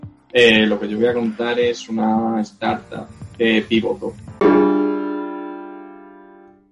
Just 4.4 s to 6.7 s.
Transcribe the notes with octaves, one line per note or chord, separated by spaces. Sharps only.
G3 D4 E4 F4 G#4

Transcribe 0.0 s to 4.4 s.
eh, lo que yo voy a contar es una startup que pivotó,